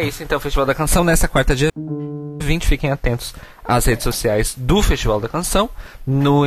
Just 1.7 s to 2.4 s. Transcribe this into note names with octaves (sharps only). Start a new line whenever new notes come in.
D#3
D3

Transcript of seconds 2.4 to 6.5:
20, fiquem atentos às redes sociais do Festival da Canção. No